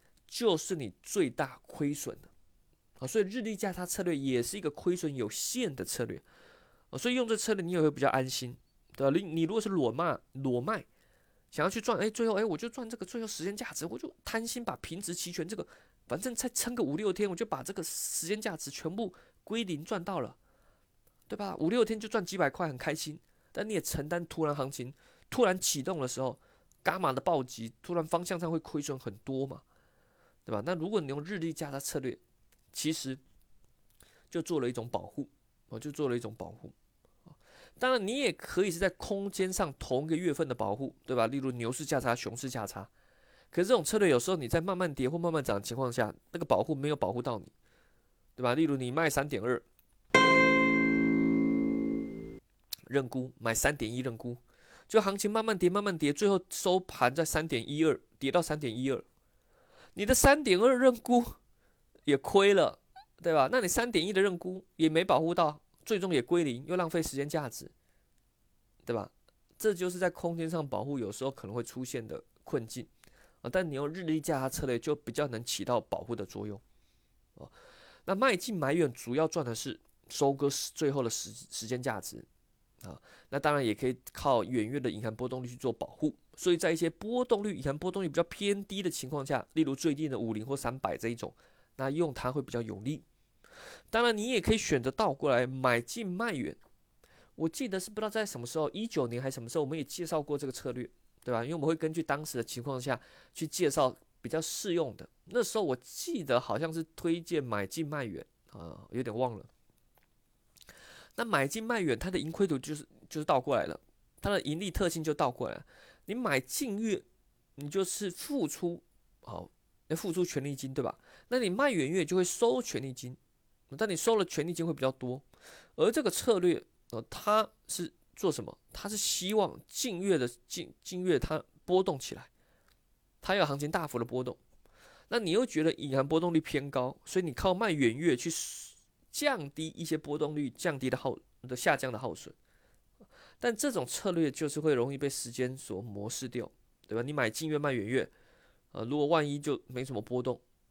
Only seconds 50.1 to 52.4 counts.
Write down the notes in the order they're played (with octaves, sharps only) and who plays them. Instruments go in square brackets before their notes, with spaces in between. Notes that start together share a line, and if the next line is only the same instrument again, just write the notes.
[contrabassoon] A1 [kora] C5 [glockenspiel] C7